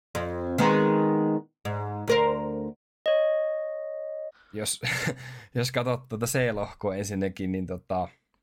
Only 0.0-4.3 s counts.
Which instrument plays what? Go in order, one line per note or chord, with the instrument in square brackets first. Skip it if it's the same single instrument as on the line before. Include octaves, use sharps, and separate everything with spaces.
[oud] F2
D#3 G#3 B3
G#2
D2 A#4 C5
[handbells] C#5 D#5